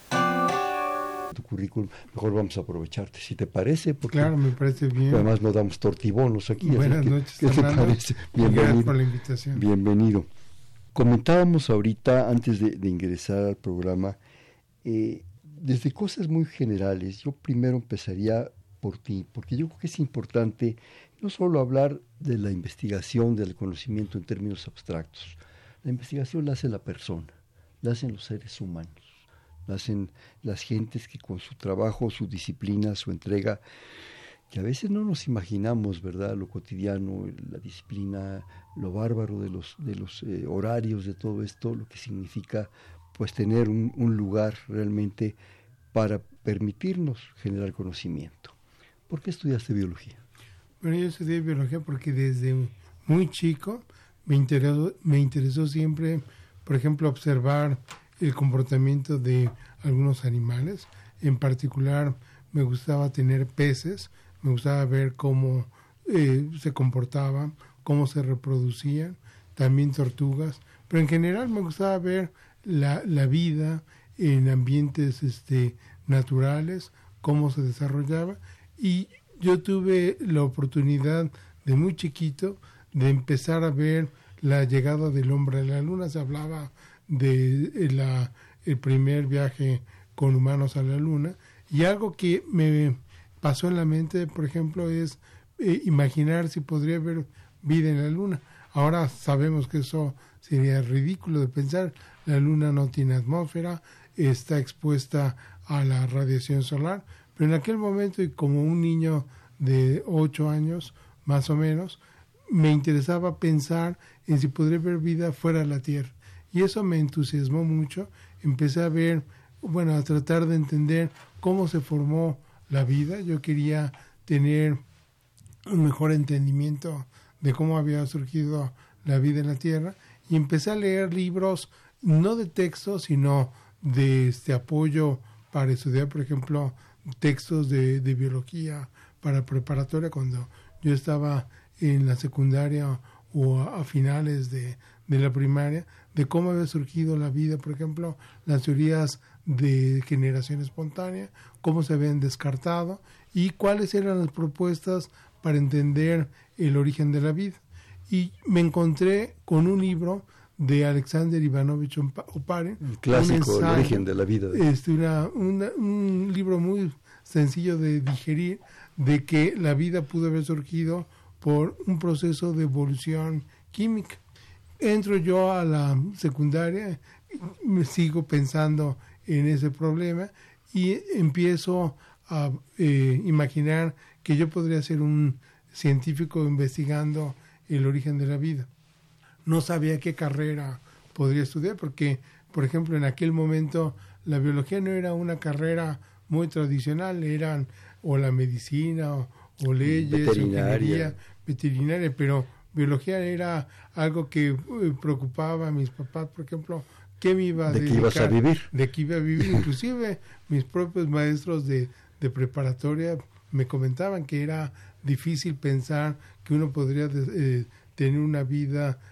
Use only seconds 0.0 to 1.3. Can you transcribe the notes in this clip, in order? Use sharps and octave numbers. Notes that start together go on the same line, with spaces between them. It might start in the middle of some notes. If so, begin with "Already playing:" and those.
F3 B3 C4 D5
D4 F#4 G4 C#5